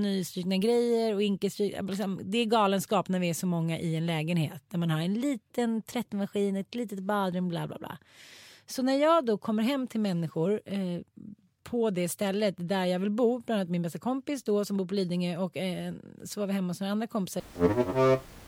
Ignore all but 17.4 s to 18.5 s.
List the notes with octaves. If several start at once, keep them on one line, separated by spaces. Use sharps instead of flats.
F2
G#2
B2
F#2
C3